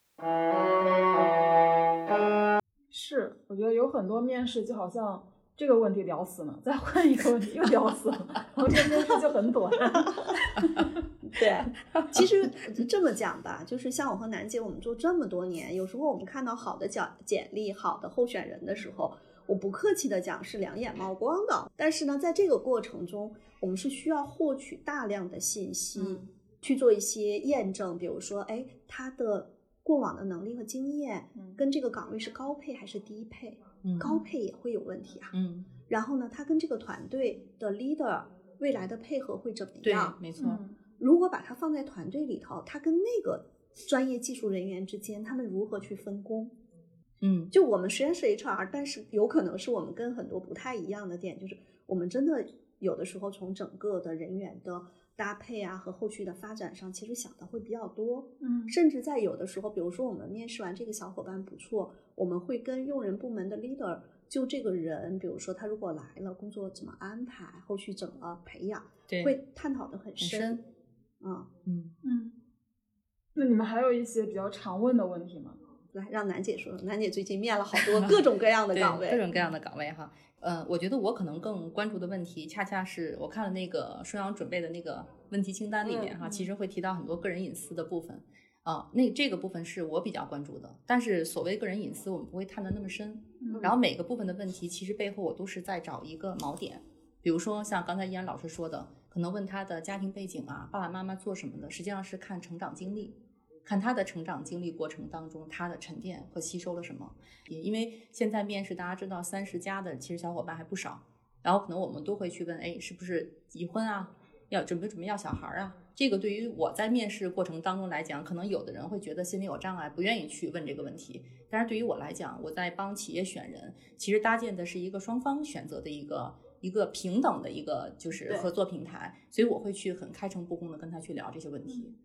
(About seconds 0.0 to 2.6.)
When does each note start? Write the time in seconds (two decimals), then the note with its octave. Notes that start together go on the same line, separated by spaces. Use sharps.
0.20 E3
0.51 F#3
0.83 F#3
1.14 E3
2.07 G#3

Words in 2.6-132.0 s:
是，我觉得有很多面试就好像这个问题聊死了，再换一个问题又聊死了，然后这个面试就很短。对，其实这么讲吧，就是像我和楠姐，我们做这么多年，有时候我们看到好的简简历、好的候选人的时候，我不客气的讲是两眼冒光的。但是呢，在这个过程中，我们是需要获取大量的信息，嗯去做一些验证，比如说，哎，他的过往的能力和经验嗯跟这个岗位是高配还是低配？嗯高配也会有问题啊。嗯，然后呢，他跟这个团队的 leader 未来的配合会怎么样对样？，没错。嗯如果把它放在团队里头，他跟那个专业技术人员之间，他们如何去分工？嗯就我们虽然是 HR，但是有可能是我们跟很多不太一样的点，就是我们真的 有的时候从整个的人员的搭配啊和后续的发展上，其实想的会比较多。嗯甚至在有的时候，比如说我们面试完这个小伙伴不错，我们会跟用人部门的 leader 就这个人，比如说他如果来了，工作怎么安排，后续怎么培养，对，会探讨的很很深。深。嗯，嗯，嗯，那你们还有一些比较常问的问题吗？来让楠姐说说，楠姐最近面了好多 各种各样的岗位，各种各样的岗位哈。呃，我觉得我可能更关注的问题，恰恰是我看了那个舒阳准备的那个问题清单里面哈，其实会提到很多个人隐私的部分啊、那这个部分是我比较关注的。但是所谓个人隐私，我们不会探得那么深。嗯然后每个部分的问题，其实背后我都是在找一个锚点。比如说像刚才依然老师说的，可能问他的家庭背景啊，爸爸妈妈做什么的，实际上是看成长经历，看他的成长经历过程当中他的沉淀和吸收了什么。也因为现在面试大家知道三十加的其实小伙伴还不少，然后可能我们都会去问，哎，是不是已婚啊？要准备准备要小孩啊？这个对于我在面试过程当中来讲，可能有的人会觉得心里有障碍，不愿意去问这个问题。但是对于我来讲，我在帮企业选人，其实搭建的是一个双方选择的一个一个平等的一个就是合作平台，所以我会去很开诚布公的跟他去聊这些问题。